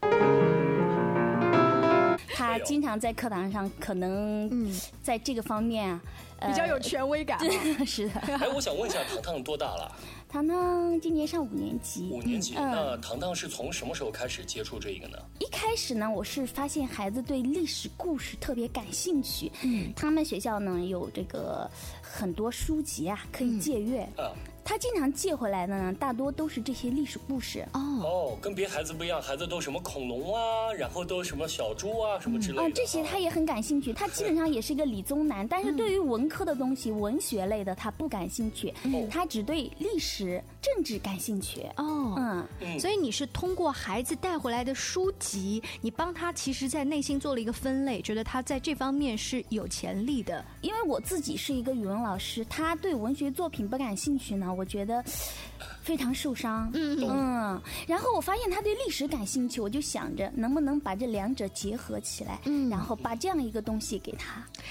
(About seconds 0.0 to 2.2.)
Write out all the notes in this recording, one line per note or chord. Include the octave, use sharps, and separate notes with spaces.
G3 G#4
A#4
C#3 G#3 G#4
E3
C#3
F3
A#2
A#2
A#2
F4
C3 E4
C3
E4
G3 F4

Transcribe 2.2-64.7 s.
他经常在课堂上可能嗯，在这个方面比较有权威感。是的。哎，我想问一下，糖糖多大了？糖糖今年上五年级。五年级，那糖糖是从什么时候开始接触这个呢？一开始呢，我是发现孩子对历史故事特别感兴趣。嗯，他们学校呢有这个很多书籍啊，可以借阅。啊。他经常借回来的呢，大多都是这些历史故事哦。哦，跟别孩子不一样，孩子都什么恐龙啊，然后都什么小猪啊，什么之类的。啊，这些他也很感兴趣。他基本上也是一个理综男，但是对于文科的东西、文学类的他不感兴趣，他只对历史、政治感兴趣。哦，嗯，所以你是通过孩子带回来的书籍，你帮他其实，在内心做了一个分类，觉得他在这方面是有潜力的。因为我自己是一个语文老师，他对文学作品不感兴趣呢。我觉得非常受伤。嗯嗯，然后我发现他对历史感兴趣，我就想着能不能把这两者结合起来，嗯，然后把这样一个东西给他。